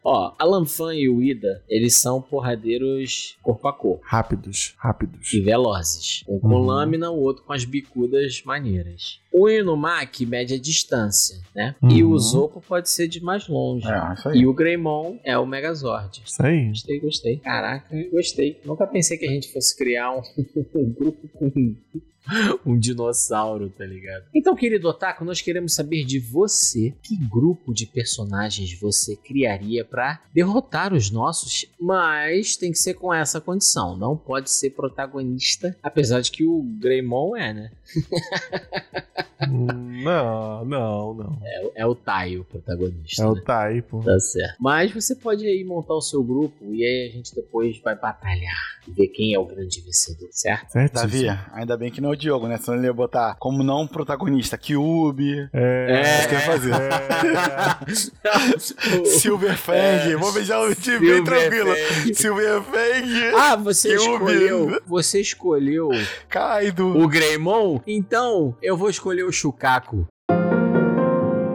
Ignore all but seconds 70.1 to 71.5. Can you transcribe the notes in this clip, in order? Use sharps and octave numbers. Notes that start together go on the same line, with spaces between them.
G#2 F3 F4
A#3 A#4
D#3 F#3 A#3 A#4
C4 C5
G#2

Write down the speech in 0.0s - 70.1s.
Ó, a Lanfan e o Ida, eles são porradeiros corpo a corpo. Rápidos, rápidos. E velozes. Um com Uhum. lâmina, o outro com as bicudas maneiras. O Inumaki mede a distância, né? Uhum. E o Zopo pode ser de mais longe. É, isso aí. E o Greymon é o Megazord. Isso aí. Gostei, gostei. Caraca, gostei. Nunca pensei que a gente fosse criar um, um grupo com um dinossauro, tá ligado? Então, querido Otaku, nós queremos saber de você que grupo de personagens você criaria pra derrotar os nossos, mas tem que ser com essa condição. Não pode ser protagonista, apesar de que o Greymon é, né? Não, não, não. É, o- é o Tai o protagonista. É né? o Tai, pô. Tá certo. Mas você pode aí montar o seu grupo e aí a gente depois vai batalhar e ver quem é o grande vencedor, certo? Certíssimo. Davi, ainda bem que não é o Diogo, né? Senão ele ia botar como não protagonista Kyubi, É, isso que fazer. é. Silverfang, É. vou beijar o time bem tranquilo. Silverfang, Ah, você Kyuubi. escolheu. Você escolheu Kaido. o Greymon? Então eu vou escolher o Chucaco.